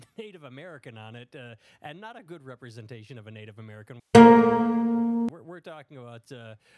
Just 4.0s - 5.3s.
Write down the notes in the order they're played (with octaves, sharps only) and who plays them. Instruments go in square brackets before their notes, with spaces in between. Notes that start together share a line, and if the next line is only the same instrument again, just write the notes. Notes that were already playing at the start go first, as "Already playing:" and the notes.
[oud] A#3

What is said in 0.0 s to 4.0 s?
Native American on it, uh, and not a good representation of a Native American.